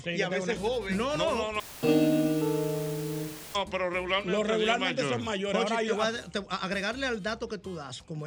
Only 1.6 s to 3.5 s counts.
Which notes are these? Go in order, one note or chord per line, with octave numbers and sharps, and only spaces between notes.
D#3 B3 C4 D4
A4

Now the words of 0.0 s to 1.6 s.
sí, Y a veces joven. No, No, no, no.